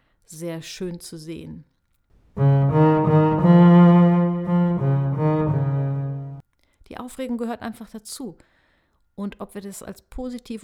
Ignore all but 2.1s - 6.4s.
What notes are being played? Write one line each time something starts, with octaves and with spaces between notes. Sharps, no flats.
C#3
D#3
D#3
F3
F3
C#3
D#3
C#3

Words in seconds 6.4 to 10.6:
Die Aufregung gehört einfach dazu. Und ob wir das als positiv